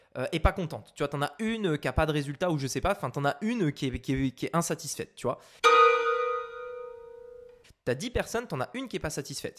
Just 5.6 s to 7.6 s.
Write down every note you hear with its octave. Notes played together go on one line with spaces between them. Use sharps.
A#4 B4 D#6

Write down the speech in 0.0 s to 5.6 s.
euh, est pas contente. Tu vois, t'en as une qui a pas de résultat ou je sais pas, enfin t'en as une qui est, qui qui est insatisfaite, tu vois.